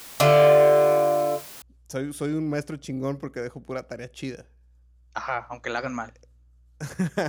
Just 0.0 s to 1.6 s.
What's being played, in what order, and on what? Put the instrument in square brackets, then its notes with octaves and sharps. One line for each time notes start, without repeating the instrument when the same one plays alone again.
[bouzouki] D3 E4 F4 G4